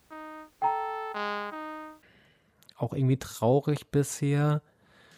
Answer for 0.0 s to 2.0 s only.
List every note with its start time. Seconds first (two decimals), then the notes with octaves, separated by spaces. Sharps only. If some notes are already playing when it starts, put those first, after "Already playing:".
0.11 D#4
0.62 A4 G5 A#5
1.14 G#3
1.52 D#4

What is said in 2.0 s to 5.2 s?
Auch irgendwie traurig bisher.